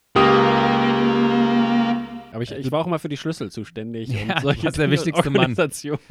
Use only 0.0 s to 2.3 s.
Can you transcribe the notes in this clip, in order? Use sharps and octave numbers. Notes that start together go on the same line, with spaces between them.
C#2 A#3 G4 D#6